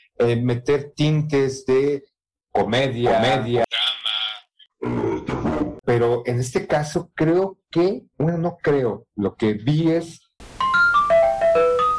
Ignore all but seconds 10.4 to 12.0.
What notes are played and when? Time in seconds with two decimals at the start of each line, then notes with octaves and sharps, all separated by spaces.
10.60 C6
10.74 F6
10.94 D6
11.10 E5
11.23 G5
11.41 E5
11.55 B4
11.79 D#6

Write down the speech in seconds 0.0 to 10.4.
eh, meter tintes de comedia, comedia pero en este caso creo que, bueno, no creo, lo que vi es